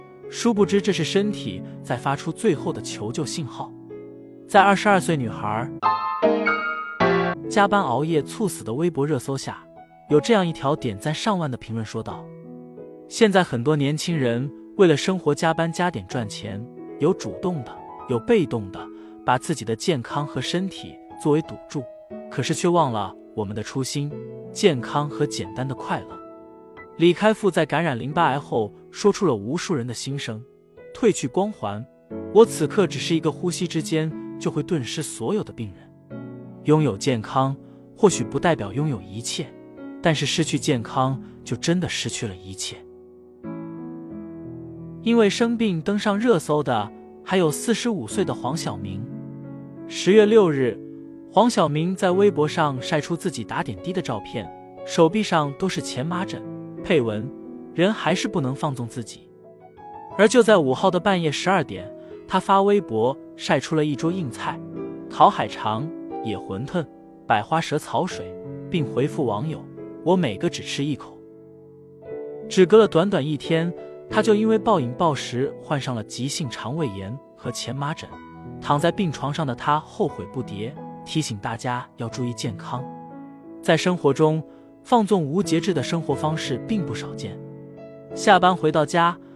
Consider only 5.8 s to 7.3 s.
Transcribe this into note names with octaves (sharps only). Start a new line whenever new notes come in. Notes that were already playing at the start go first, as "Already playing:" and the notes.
A5 C6 D#6 E6
G#3 A#3 D#4
D#6 F6 C#7
A#1 F3 G4 C#6 B6